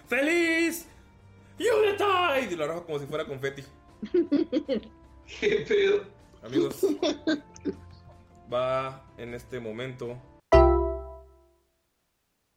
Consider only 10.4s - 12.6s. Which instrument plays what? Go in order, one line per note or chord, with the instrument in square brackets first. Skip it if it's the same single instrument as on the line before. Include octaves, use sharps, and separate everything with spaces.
[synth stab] C2 F4 G4 E5 B5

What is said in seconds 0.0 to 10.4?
¡Feliz! ¡Yuletide! Y lo arroja como si fuera confeti. ¿Qué pedo? Amigos, va en este momento